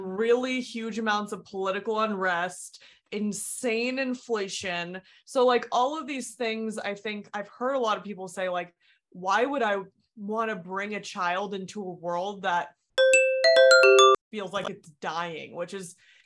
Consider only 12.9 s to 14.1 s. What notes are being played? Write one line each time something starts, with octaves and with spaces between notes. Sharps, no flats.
C5
E7
E5
C5
F6
G4
D6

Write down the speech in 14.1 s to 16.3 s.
feels like it's dying, which is